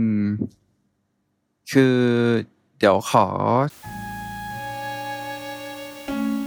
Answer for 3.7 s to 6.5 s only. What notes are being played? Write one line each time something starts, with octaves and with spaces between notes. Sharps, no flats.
A1 G3 G#5
A#2 D4 C#5
A3 C4 C#4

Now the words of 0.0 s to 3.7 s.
มคือเดี๋ยวขอ